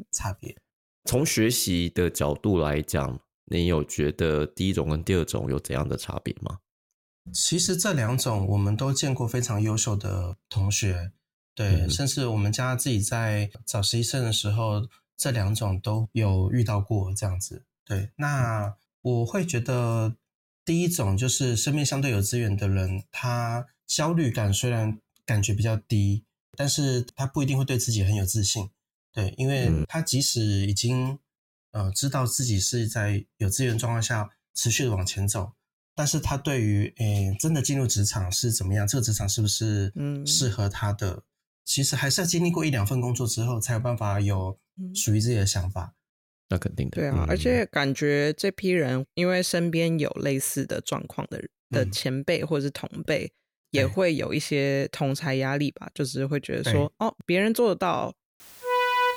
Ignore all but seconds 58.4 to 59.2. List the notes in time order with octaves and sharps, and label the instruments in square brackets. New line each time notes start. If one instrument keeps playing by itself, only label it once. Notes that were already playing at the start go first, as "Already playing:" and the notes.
[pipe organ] B4